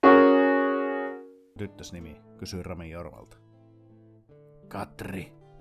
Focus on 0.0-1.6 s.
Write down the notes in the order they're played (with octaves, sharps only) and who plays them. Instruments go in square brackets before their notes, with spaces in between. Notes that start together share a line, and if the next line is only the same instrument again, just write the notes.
[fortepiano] C#4 F#4 G#4 A#4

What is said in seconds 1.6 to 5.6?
tyttös nimi, kysyi Rami Jormalta. Katri,